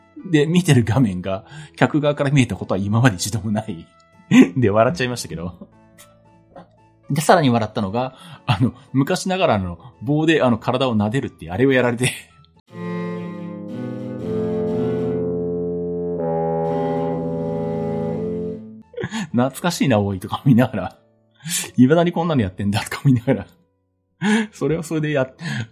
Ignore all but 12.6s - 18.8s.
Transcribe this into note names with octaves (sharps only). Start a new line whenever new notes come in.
A2 F3
G#2
B2
F2 A2
B2
E2
C3
E2 A2
F2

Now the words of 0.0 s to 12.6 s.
で見てる画面が客側から見えたことは今まで一度もない。で、笑っちゃいましたけど。で、さらに笑ったのが、あの、昔ながらの棒であの体を撫でるってあれをやられて